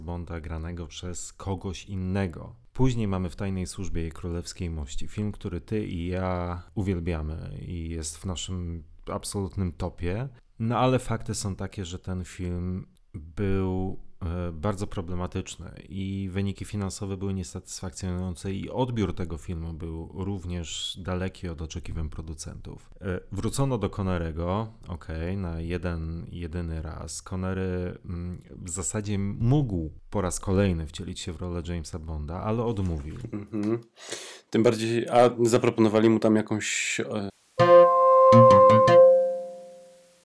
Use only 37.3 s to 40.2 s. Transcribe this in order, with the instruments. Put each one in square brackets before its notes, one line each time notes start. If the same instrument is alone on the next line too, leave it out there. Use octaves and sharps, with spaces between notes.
[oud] F3 [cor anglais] C5
[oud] A#2
G2
A2
F3